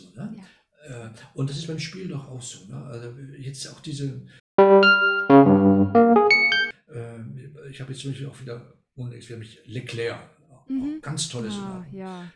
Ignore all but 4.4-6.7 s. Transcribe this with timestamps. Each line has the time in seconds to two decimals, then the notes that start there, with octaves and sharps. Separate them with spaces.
4.58 G3
4.83 F6
5.30 C#3
5.46 G2
5.95 A#3
6.16 G#4
6.31 C#7
6.52 G6